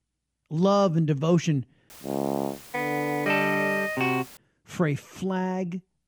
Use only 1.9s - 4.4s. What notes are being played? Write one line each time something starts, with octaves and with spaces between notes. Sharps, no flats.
C#2
D3 B3
G3 A4 D#5
C3 F#4